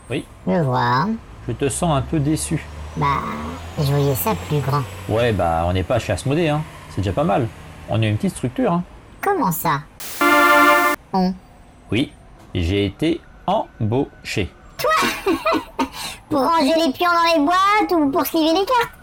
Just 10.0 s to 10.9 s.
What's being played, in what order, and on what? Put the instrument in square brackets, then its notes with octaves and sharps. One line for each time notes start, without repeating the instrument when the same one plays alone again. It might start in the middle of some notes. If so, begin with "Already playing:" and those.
[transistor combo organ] D4 F4